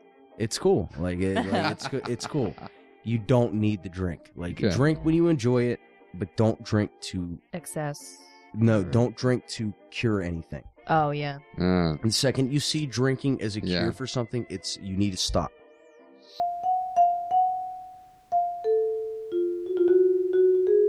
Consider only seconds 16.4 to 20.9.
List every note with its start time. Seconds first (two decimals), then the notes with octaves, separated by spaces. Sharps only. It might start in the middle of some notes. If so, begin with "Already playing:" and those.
Already playing: F5
16.63 F#5
16.96 F5
17.31 F#5
18.32 F5
18.64 A4
19.32 F4
19.66 F#4
19.77 F4
19.88 F#4
20.33 F#4
20.55 F#4
20.67 G#4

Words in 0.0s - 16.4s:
It's cool. Like, it, like it's go- it's cool. You don't need the drink. Like Okay. drink when you enjoy it, but don't drink to excess. no, don't drink to cure anything. Oh yeah. Uh, And second, you see drinking as a cure Yeah. for something, it's you need to stop.